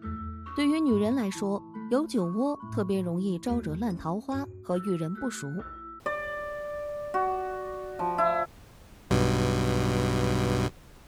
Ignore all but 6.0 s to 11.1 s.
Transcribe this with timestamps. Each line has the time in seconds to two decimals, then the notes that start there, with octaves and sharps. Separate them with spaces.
6.06 D5
7.14 F#4
7.99 F3
8.18 E4
9.10 B1 G2 B2